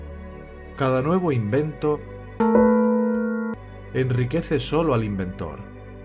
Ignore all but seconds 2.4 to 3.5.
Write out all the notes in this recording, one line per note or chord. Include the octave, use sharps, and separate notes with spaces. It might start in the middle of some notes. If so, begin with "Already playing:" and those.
Already playing: A3 A#4
A3 B4